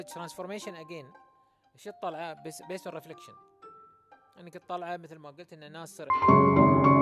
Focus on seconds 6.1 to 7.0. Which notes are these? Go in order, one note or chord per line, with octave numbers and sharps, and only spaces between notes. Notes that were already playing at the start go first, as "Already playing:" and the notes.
Already playing: C6
C6
F#2 C#3 G#3 C#6
G#1 C6
C#3 C#6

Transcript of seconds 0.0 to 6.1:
transformation again إيش تطلعه بيس reflection إنك تطلعه مثل ما قلت إن الناس صار